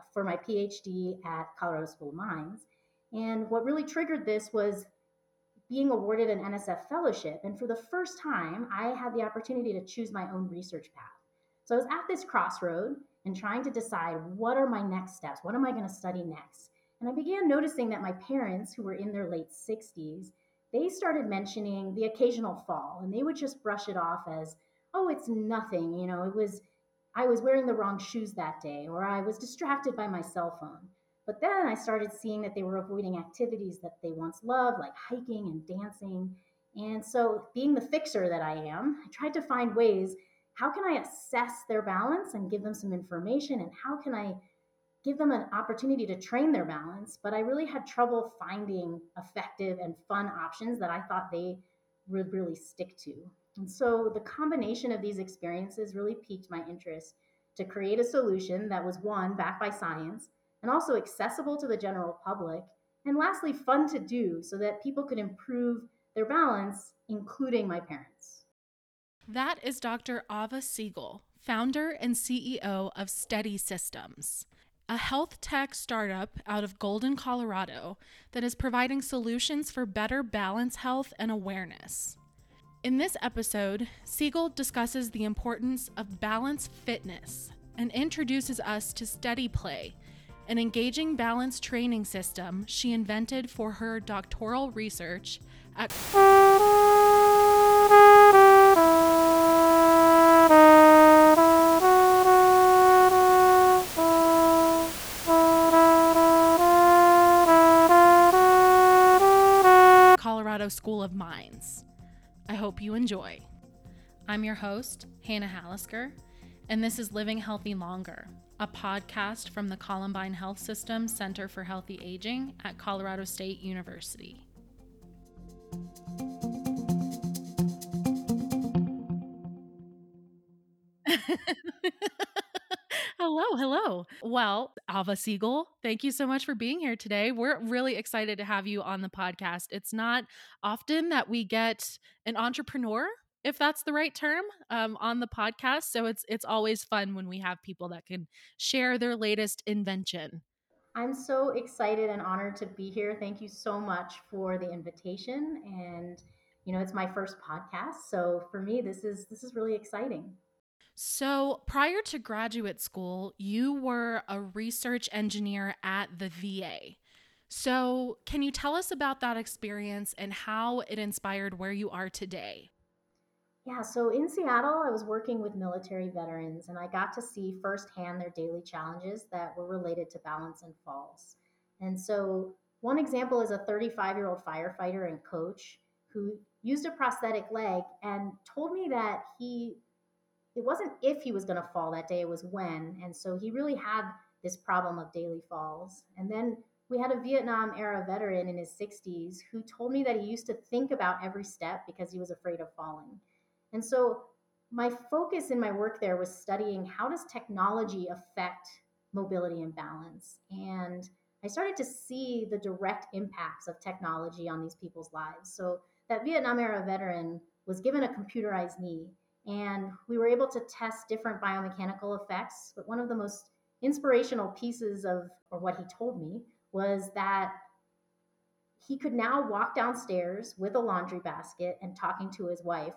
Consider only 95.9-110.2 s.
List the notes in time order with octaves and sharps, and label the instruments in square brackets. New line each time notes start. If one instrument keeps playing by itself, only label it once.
[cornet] G4
G#4
G#4
G4
E4
D#4
E4
F#4
F#4
F#4
E4
E4
E4
E4
F4
E4
F4
F#4
G4
F#4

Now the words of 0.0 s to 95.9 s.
for my PhD at Colorado School of Mines. And what really triggered this was being awarded an NSF fellowship. And for the first time, I had the opportunity to choose my own research path. So I was at this crossroad and trying to decide what are my next steps? What am I going to study next? And I began noticing that my parents, who were in their late 60s, they started mentioning the occasional fall and they would just brush it off as, oh, it's nothing. You know, it was, I was wearing the wrong shoes that day or I was distracted by my cell phone. But then I started seeing that they were avoiding activities that they once loved, like hiking and dancing. And so, being the fixer that I am, I tried to find ways how can I assess their balance and give them some information? And how can I give them an opportunity to train their balance? But I really had trouble finding effective and fun options that I thought they would really stick to. And so the combination of these experiences really piqued my interest to create a solution that was one, backed by science, and also accessible to the general public, and lastly, fun to do so that people could improve their balance, including my parents. That is Dr. Ava Segal, founder and CEO of Steadi Systems, a health tech startup out of Golden, Colorado that is providing solutions for better balance health and awareness. In this episode, Segal discusses the importance of balance fitness and introduces us to Steadiplay, an engaging balance training system she invented for her doctoral research at